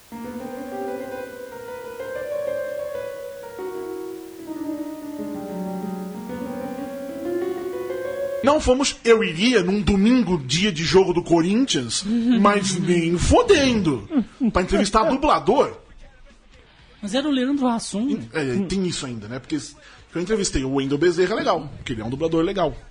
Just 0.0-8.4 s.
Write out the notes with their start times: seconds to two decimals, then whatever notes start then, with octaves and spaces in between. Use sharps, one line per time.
0.12 A#3
0.24 B3
0.40 C4
0.57 C#4
0.72 G4
0.88 B4
1.00 C5
1.12 B4
1.52 A#4
1.68 B4
1.84 B4
2.00 C5
2.15 D5
2.32 C#5
2.47 C5
2.63 D5
2.79 C#5
2.95 B4
3.43 A#4
3.59 F#4
3.75 E4
4.39 E4
4.47 D#4
4.56 D4
4.64 D#4
5.02 D4
5.19 G#3
5.34 G3
5.49 F#3
5.66 G3
5.81 G#3
6.14 A#3
6.29 B3
6.41 C#4
6.46 C4
6.61 C4
6.78 C#4
7.09 E4
7.25 F4
7.41 F#4
7.58 F#4
7.73 B4
7.90 C5
8.05 C#5
8.21 C#5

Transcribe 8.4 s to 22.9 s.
Não fomos, eu iria num domingo, dia de jogo do Corinthians, mas nem fodendo. Pra entrevistar dublador. Mas era o Leandro Hassum. É, tem isso ainda, né? Porque eu entrevistei o Wendel Bezerra legal, porque ele é um dublador legal.